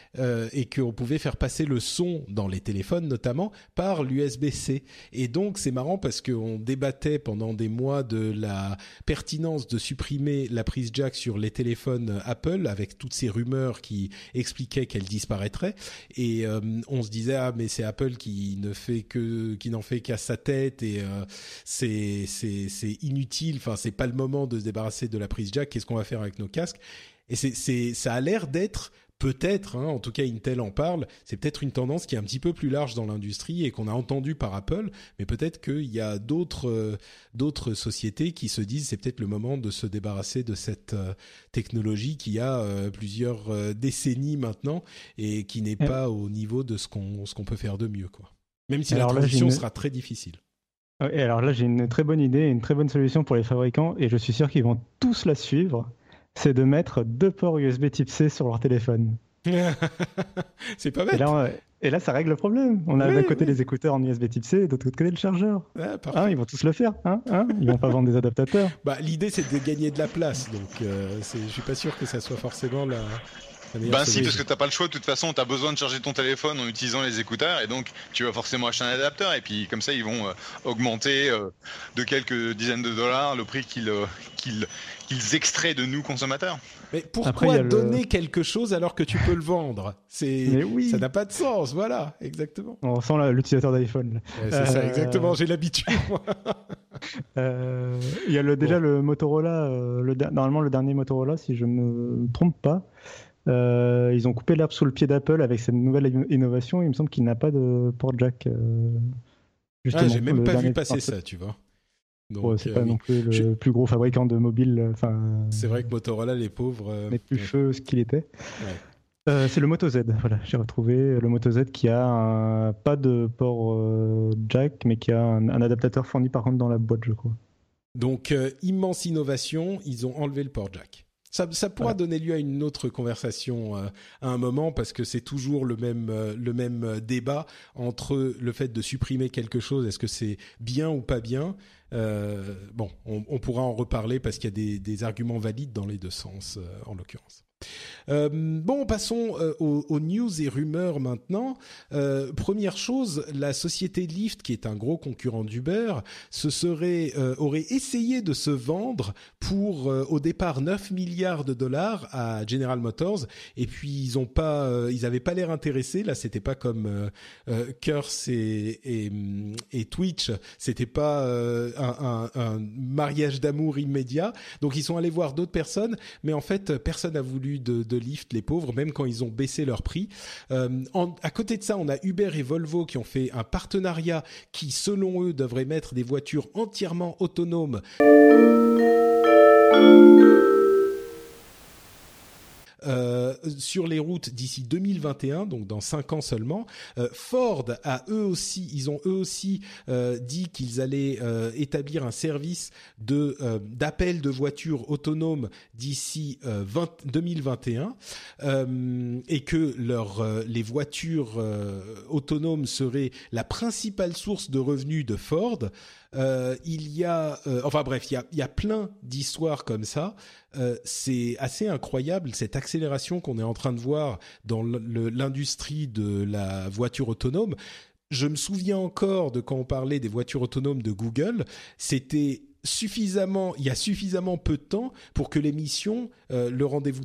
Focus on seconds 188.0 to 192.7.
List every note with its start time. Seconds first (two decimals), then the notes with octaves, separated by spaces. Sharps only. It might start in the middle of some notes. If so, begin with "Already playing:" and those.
Already playing: D4 A4 D5 F5
188.29 A#3 E4 A#4
188.77 E4 A#4 F5
189.24 E4 A4 D5 F5
189.71 A3 D4 F4 C5
190.18 E4 G4 A#4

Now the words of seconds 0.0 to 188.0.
euh, et qu'on pouvait faire passer le son dans les téléphones notamment par l'USB-C. Et donc c'est marrant parce qu'on débattait pendant des mois de la pertinence de supprimer la prise jack sur les téléphones Apple avec toutes ces rumeurs qui expliquaient qu'elle disparaîtrait. Et euh, on se disait ah mais c'est Apple qui ne fait que qui n'en fait qu'à sa tête et c'est c'est c'est inutile. Enfin c'est pas le moment de se débarrasser de la prise jack. Qu'est-ce qu'on va faire avec nos casques? Et c'est, c'est, ça a l'air d'être peut-être, hein, en tout cas Intel en parle, c'est peut-être une tendance qui est un petit peu plus large dans l'industrie et qu'on a entendu par Apple, mais peut-être qu'il y a d'autres euh, d'autres sociétés qui se disent c'est peut-être le moment de se débarrasser de cette euh, technologie qui a euh, plusieurs décennies maintenant et qui n'est pas au niveau de ce qu'on ce qu'on peut faire de mieux quoi. Même si la transition sera très difficile. Et alors là, j'ai une très bonne idée, une très bonne solution pour les fabricants, et je suis sûr qu'ils vont tous la suivre. C'est de mettre deux ports USB Type C sur leur téléphone. c'est pas bête. Et là, ça règle le problème. On a d'un côté les écouteurs en USB Type C, et de l'autre côté le chargeur. Hein, ils vont tous le faire. Hein, hein ils vont pas vendre des adaptateurs. Bah, l'idée c'est de gagner de la place, donc euh, je suis pas sûr que ça soit forcément la, ben si, parce que t'as pas le choix. De toute façon, t'as besoin de charger ton téléphone en utilisant les écouteurs, et donc tu vas forcément acheter un adapteur. Et puis comme ça, ils vont euh, augmenter euh, de quelques dizaines de dollars le prix qu'ils euh, qu'ils qu'ils extraient de nous consommateurs. Mais pourquoi donner quelque chose alors que tu peux le vendre? C'est oui. ça n'a pas de sens. Voilà, exactement. On sent l'utilisateur d'iPhone. c'est ça, exactement. J'ai l'habitude. Il y a le, déjà le Motorola, le, normalement le dernier Motorola, si je me trompe pas. Euh, ils ont coupé l'herbe sous le pied d'Apple avec cette nouvelle innovation. Il me semble qu'il n'a pas de port jack. Euh, ah, j'ai même pas vu passer ça, tu vois. c'est pas euh, non plus le plus gros fabricant de mobile. Enfin, c'est vrai que Motorola, les pauvres, n'est plus feu ce qu'il était. c'est le Moto Z. Voilà, j'ai retrouvé le Moto Z qui a pas de port jack, mais qui a un, adaptateur fourni par contre dans la boîte, je crois. Donc immense innovation. Ils ont enlevé le port jack. Ça, ça pourra donner lieu à une autre conversation euh, à un moment parce que c'est toujours le même euh, le même euh, débat entre le fait de supprimer quelque chose, est-ce que c'est bien ou pas bien. bon, on, on, pourra en reparler parce qu'il y a des, des, arguments valides dans les deux sens en l'occurrence. Euh, bon, passons euh, aux, news et rumeurs maintenant. Euh, première chose, la société Lyft, qui est un gros concurrent d'Uber, se serait aurait essayé de se vendre pour au départ 9 milliards de dollars à General Motors, et puis ils ont pas, ils avaient pas l'air intéressés. Là, c'était pas comme Curse et, et, Twitch, c'était pas un, un, un mariage d'amour immédiat. Donc ils sont allés voir d'autres personnes, mais en fait personne n'a voulu de, de Lyft, les pauvres, même quand ils ont baissé leur prix. Euh, à côté de ça, on a Uber et Volvo qui ont fait un partenariat qui, selon eux, devrait mettre des voitures entièrement autonomes